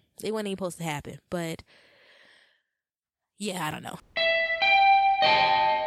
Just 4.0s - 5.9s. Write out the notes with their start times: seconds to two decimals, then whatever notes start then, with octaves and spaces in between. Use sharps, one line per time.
4.17 E5
4.62 G5
5.22 D#5 G5 A5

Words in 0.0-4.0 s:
it wasn't even supposed to happen, but yeah, I don't know.